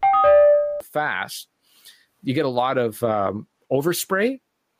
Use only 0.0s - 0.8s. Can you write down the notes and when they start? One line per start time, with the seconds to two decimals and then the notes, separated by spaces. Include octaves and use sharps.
0.03 G5
0.13 D#6
0.24 D5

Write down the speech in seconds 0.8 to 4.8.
fast, you get a lot of um, overspray